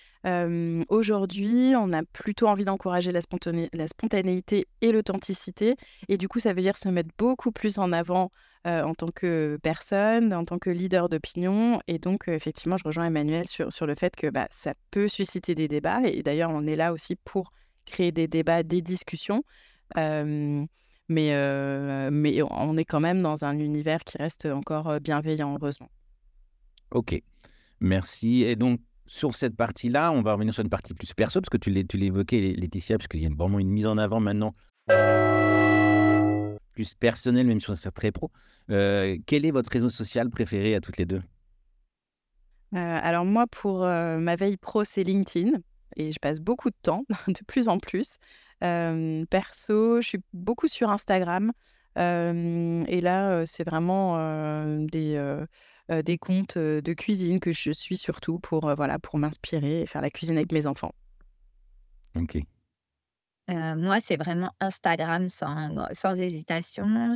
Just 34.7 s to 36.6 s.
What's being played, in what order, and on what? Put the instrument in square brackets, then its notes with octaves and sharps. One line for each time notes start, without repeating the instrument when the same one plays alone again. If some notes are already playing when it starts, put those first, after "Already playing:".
[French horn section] G#2 [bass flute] F#4 [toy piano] C#5 [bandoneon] E5